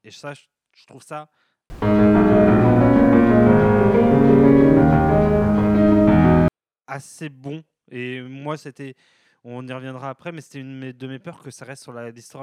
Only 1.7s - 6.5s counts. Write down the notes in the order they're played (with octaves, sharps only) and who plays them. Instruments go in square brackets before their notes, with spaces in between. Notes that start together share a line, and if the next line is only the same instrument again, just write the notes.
[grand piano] G#2
G#2
B1
B2
A#1
B3
C#4
A#2
A#2
G#3
G#1
G#1
G3
A#3
C#3
G3
C#4
D#3
D#2
D#2
G#3
G#3
G#2
G#2
D#4
D#4
E2
B2